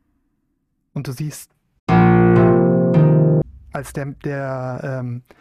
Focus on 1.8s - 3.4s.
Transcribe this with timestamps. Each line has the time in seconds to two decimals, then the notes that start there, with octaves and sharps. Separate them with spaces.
1.88 A#1
2.36 C3
2.94 D#3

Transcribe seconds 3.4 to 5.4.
als der, der, ähm,